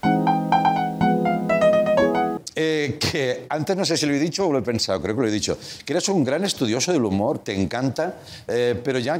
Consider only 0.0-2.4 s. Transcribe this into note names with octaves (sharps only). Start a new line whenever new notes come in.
E3 G#3 C4 D#4 F#5
G5
G5
G5
F#5
F3 G#3 B3 F#5
F5
E5
D#5
D#5
D#5
B3 E4 G#4 C#5
F#5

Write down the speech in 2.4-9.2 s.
eh, que antes no sé si lo he dicho o lo he pensado, creo que lo he dicho, que eres un gran estudioso del humor, te encanta, eh, pero ya